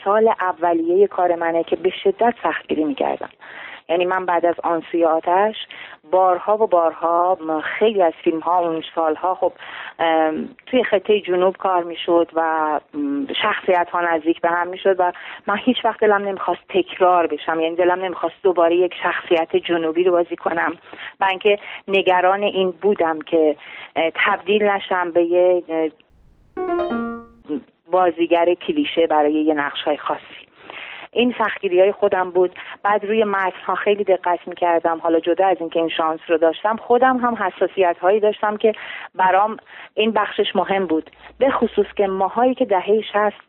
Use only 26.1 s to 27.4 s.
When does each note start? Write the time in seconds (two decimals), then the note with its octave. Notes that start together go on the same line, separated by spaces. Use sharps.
26.57 F#4
26.68 F4
26.79 D#5
26.90 A#3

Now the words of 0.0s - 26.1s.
سال اولیه کار منه که به شدت سختگیری می‌کردم. یعنی من بعد از آن سوی آتش بارها و بارها خیلی از فیلم ها اون سالها خب توی خطه جنوب کار می‌شد و شخصیت ها نزدیک به هم می‌شد و من هیچ وقت دلم نمی‌خواست تکرار بشم. یعنی دلم نمی‌خواست دوباره یک شخصیت جنوبی رو بازی کنم. و اینکه نگران این بودم که تبدیل نشم به یه